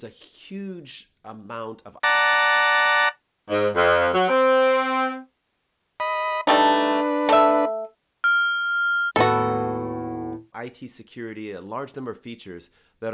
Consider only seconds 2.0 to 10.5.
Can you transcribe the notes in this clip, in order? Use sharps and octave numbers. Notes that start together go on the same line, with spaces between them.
D5 F#5 A5 A#5
G#2
F2
F#3
C4
D#5 B5
G3 A3 D4 D#4 B4
A3 E5
F6
D#2 A2 B3 F#4 A4